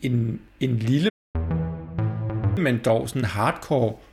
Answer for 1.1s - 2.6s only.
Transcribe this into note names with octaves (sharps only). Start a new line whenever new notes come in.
E2
E3
A2
A2
G2